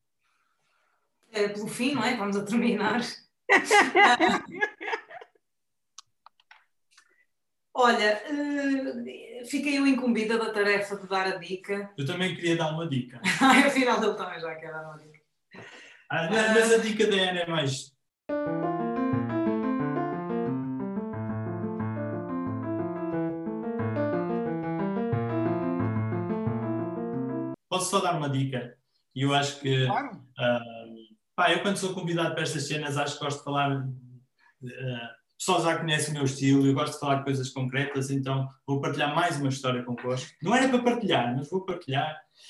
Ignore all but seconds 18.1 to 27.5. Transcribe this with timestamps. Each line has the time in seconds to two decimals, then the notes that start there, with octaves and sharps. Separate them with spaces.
18.29 D4
18.46 E3
18.63 F4
18.79 A#3
18.96 C4
19.13 A#2
19.29 E4
19.46 A3
19.63 C4
19.79 D3
19.96 F4
20.13 F3
20.29 A#3
20.46 C3
20.63 C3
20.79 G3
20.96 A3
21.13 A2
21.29 A2
21.46 F3
21.63 A3
21.79 A2
21.96 D4
22.13 F3
22.29 C4
22.46 A2
22.63 E4
22.79 F3
22.96 E4
23.13 E3
23.29 E3
23.46 A3
23.63 A#3
23.79 A2
23.96 D4
24.13 F3
24.29 A#3
24.46 E3
24.63 E3
24.79 G3
24.96 A#3
25.12 A#2
25.29 E4
25.45 F3
25.62 C4
25.79 A2
25.96 A2
26.12 F3
26.29 A3
26.46 A#2
26.62 E4
26.79 F3
26.96 A#3
27.13 C3
27.29 E4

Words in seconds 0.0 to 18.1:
É, pelo fim, não é? Vamos a terminar. Olha, uh, fiquei eu incumbida da tarefa de dar a dica. Eu também queria dar uma dica. Afinal, ele também já quer dar uma dica. Ah, mas a dica da Ana é mais.